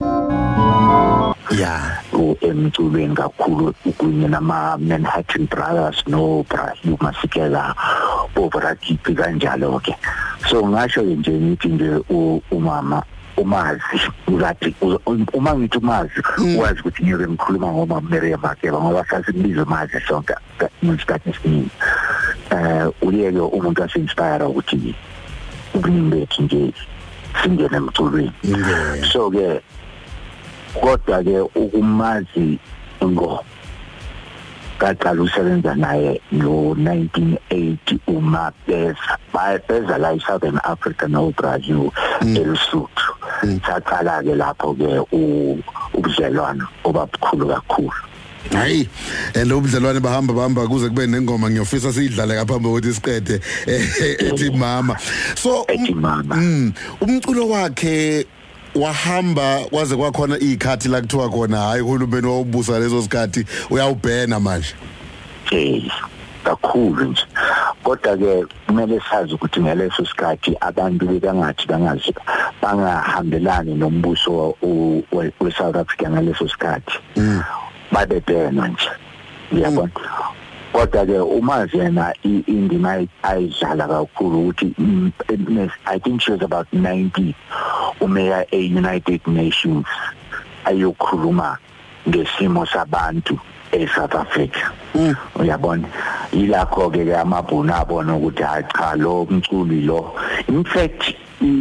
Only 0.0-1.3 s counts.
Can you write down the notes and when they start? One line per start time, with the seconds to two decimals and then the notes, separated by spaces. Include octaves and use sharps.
0.01 C4 D4 F4
0.29 B1 C#5 F#5 G#5
0.56 A2 A3 D4 B5
0.70 E4 F#5 D#6
0.88 A#1 G3 C4 E4 A4 F5
1.19 C#6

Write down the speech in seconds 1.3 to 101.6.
Yeah. emculweni kakhulu kunye nama Manhattan Brothers no Brahim Masikela Bobrakipi kanjalo ke so ngasho nje ngithi nje umama umazi ngathi uma ngithi umazi wazi ukuthi ngeke ngikhuluma ngoma Miriam Makeba ngoba sasimbiza umazi sonke ngesikhathi esiningi. Eh uyeke umuntu asinspire ukuthi ubuningi bethu nje singene emculweni. So ke kodwa ke ukumazi ngo kaqala usebenza naye ngo 1980 uma beza beza la eSouthern Africa no Brazil eLesotho. Saqala ke lapho ke ubudlelwano obabukhulu kakhulu. Hayi lo budlelwane bahamba bahamba kuze kube nengoma ngiyofisa siyidlale ngaphambi kokuthi siqede ethi mama. So mama. mm umculo wakhe wahamba kwaze kwakhona ikhathi la kuthiwa khona hayi uhulumeni wawubusa lezo sikhathi uyawubhena manje. Eh kakhulu nje. Kodwa ke kumele sazi ukuthi ngaleso sikhathi abantu bebangathi bangazi bangahambelani nombuso we-South Africa ngaleso sikhathi. Babebhena nje. Uyabona? Kodwa ke umazi yena indima ayidlala kakhulu ukuthi I think she was about 90 umeya e-United Nations ayokhuluma ngesimo sabantu. eSouth Africa. Uyabona? Ilakho ke amabhunu abona ukuthi cha lo mculi lo. In fact